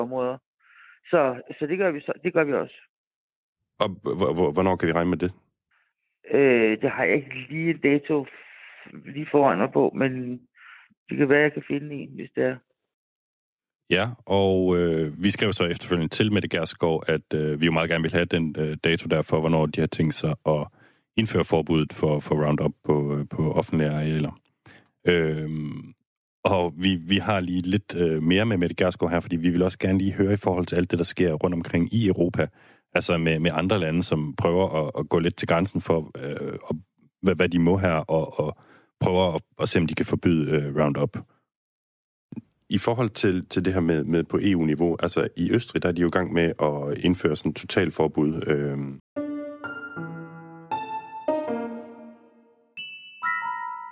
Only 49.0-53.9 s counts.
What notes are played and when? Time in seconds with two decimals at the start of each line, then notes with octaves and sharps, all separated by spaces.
49.16 D4
49.64 F6
49.96 E3
50.71 A5
51.28 D#4
51.48 A#3
52.77 E7 F#7
53.22 B5 E6 F6 A#6 B6
53.42 A#5 B5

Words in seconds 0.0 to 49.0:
områder. Så, så, det, gør vi, så det gør vi også. Og hvornår kan vi regne med det? Øh, det har jeg ikke lige en dato lige foran mig på, men det kan være, jeg kan finde en, hvis det er. Ja, og øh, vi skrev så efterfølgende til Mette Gersgaard, at øh, vi jo meget gerne vil have den øh, dato der for, hvornår de har tænkt sig at indføre forbuddet for, for Roundup på, øh, på offentlige arealer. Øh, og vi, vi har lige lidt øh, mere med Mette Gersgaard her, fordi vi vil også gerne lige høre i forhold til alt det, der sker rundt omkring i Europa, altså med, med andre lande, som prøver at, at gå lidt til grænsen for, øh, og, hvad, hvad de må her, og, og prøver at, at se, om de kan forbyde øh, Roundup. I forhold til, til det her med, med på EU-niveau, altså i Østrig, der er de jo i gang med at indføre sådan et totalforbud øh,